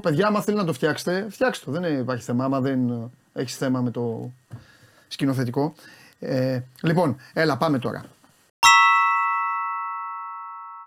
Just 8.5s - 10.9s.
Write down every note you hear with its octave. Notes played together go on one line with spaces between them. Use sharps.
A#5 C#6 E6 B6 E7